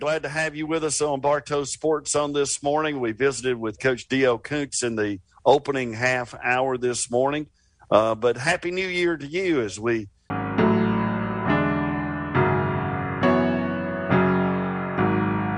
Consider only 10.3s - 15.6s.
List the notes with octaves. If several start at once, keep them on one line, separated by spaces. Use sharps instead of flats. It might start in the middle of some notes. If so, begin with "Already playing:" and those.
Already playing: G#1 G#2 F#3 C#4 G#4
A1 A2 F#3 A3
E2 D3 G#3 D4
G#1 F#2 C#3 F#3
F#2 E3 B3 F#4 C#5
F#1 F#2 C#3 F#3
G#1 G#2 F#3